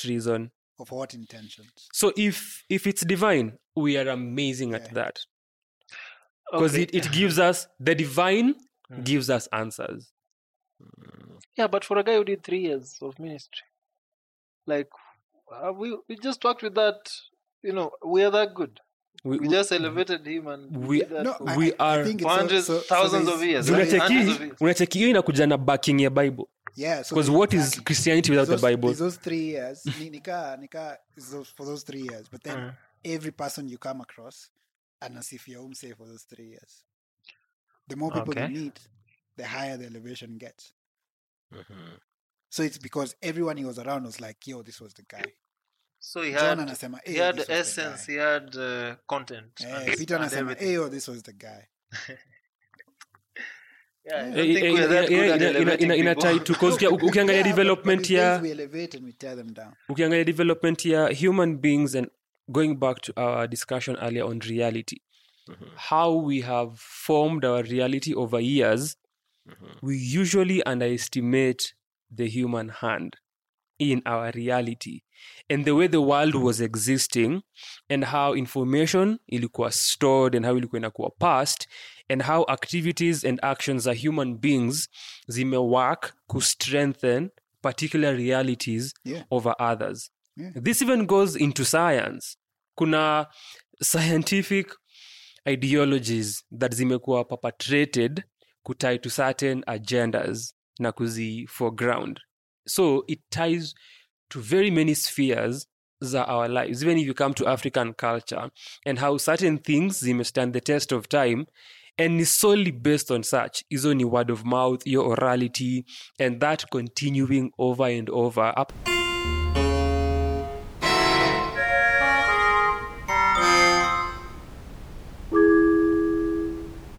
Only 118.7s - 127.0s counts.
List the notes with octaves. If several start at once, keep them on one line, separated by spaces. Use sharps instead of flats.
F4
D#2
C#3
C#2 E3 F4 F#4 A4 E5 A#5 C6
A#4 C#5 F5 G#6
C#4 D5
G#4 C6
G3 A#5 C6 C#7
F3 C4 D#6 G7
C7
C6 E6
E4 G#4 D6 G#6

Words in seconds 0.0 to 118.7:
reason or for what intentions so if if it's divine we are amazing at that because Okay. it, it gives us the divine gives us answers Yeah, but for a guy who did three years of ministry, like uh, we we just worked with that. You know, we are that good. we, We just elevated him and We- no We I, are I hundreds, so, so, thousands so of years. right? Hundreds of years. unacheki hiyo inakuja na backing ya bible yeah so because there's what is exactly- christianity without those, the bible those three years. Nika nika is those, for those three years. But then Mm. every person you come across and as if you're anasifia umse for those three years. The more people Okay. you meet the higher the elevation gets. So it's because everyone he was around was like yo this was the guy. So he john had anasema he had this the essence, he had uh, content. Eh, and- peter and anasema everything. hey yo this was the guy ukiangalia development ya we elevate and we tear them down. ukiangalia development ya human beings and going back to our discussion earlier on reality how we have formed our reality over years we usually underestimate the human hand in our reality and the way the world was existing and how information ilikuwa stored and how ilikuwa inakuwa passed and how activities and actions za human beings zimework kustrengthen strengthen particular realities Yeah. over others Yeah. this even goes into science kuna scientific ideologies that zimekuwa perpetrated kutie to certain agendas na kuzi foreground so it ties to very many spheres za our lives even if you come to african culture and how certain things zimestand the test of time and is solely based on such is only word of mouth your orality and that continuing over and over up